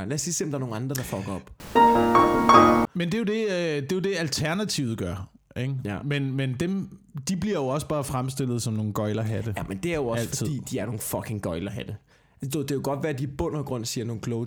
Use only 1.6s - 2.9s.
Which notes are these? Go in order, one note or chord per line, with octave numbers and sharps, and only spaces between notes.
A#3 A#5
A#2
A#2 C#6
A#3
C#6
A#2 D#6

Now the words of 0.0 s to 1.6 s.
Lad os lige se, om der er nogle andre, der fucker op.